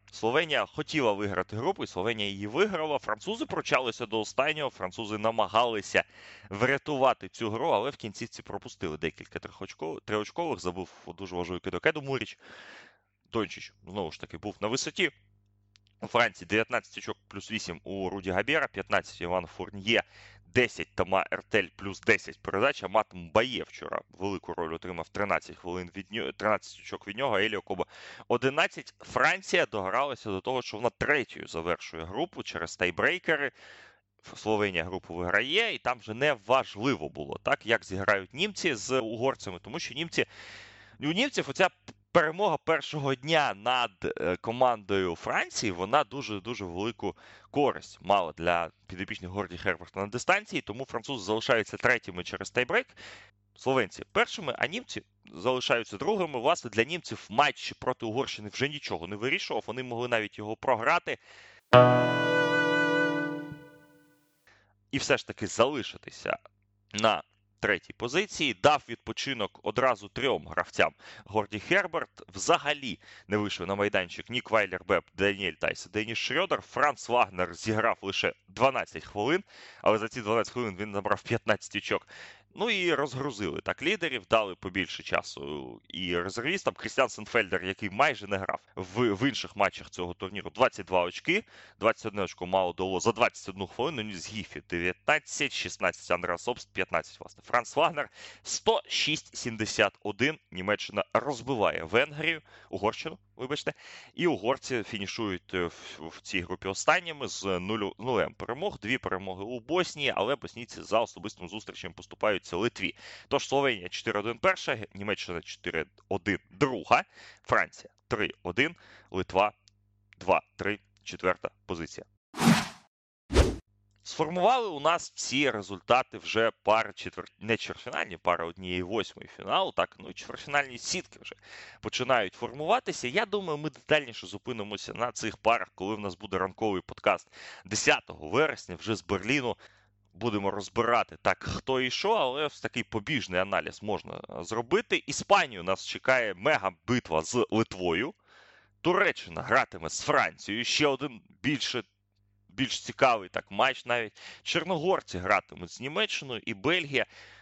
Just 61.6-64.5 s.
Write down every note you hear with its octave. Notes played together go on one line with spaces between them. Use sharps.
B2 D3 E3 D4 B4 D#5